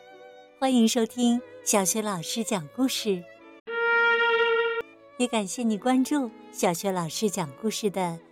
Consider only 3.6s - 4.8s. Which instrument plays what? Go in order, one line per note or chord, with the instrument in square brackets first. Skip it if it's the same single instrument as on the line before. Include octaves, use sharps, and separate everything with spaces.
[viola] A#4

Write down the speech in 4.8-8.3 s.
也感谢你关注小雪老师讲故事的